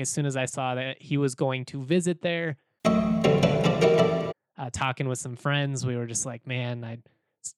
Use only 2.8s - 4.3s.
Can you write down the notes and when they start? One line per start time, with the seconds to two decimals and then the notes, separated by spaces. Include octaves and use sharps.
2.85 A1 F#2 D#5 E5 C#6
3.24 F#2 B2 D3 F3 G3 C4
3.43 F3 C#4 D4 E4 B4
3.64 C2 G#2 F3 B3 D5
3.82 D#4 E4 F#4 G4 A#4
3.98 F2 E4 D5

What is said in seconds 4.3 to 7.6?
uh, talking with some friends, we were just like, man, I